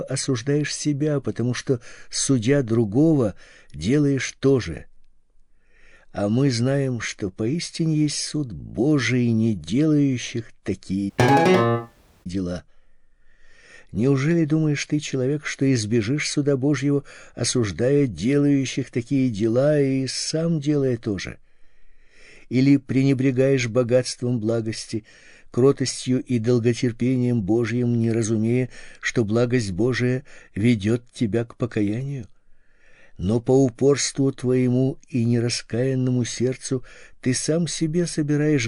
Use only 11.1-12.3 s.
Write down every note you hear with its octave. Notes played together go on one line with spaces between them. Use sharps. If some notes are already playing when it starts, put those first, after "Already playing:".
B2
C#3
E3
F#3
A#2